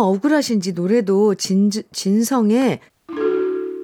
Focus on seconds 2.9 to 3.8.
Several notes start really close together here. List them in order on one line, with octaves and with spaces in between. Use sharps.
E4 D4 A4 F#4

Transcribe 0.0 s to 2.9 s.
억울하신지 노래도 진, 진성의